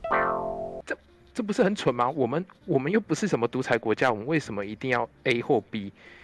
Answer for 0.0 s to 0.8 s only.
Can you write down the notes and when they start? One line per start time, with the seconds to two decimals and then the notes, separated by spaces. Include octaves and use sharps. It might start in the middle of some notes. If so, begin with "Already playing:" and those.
0.04 E5
0.11 C3 F3 A3 C4 D5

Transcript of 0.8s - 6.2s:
这不是很蠢吗？我们我们又不是什么独裁国家，我们为什么一定要 A 或 B？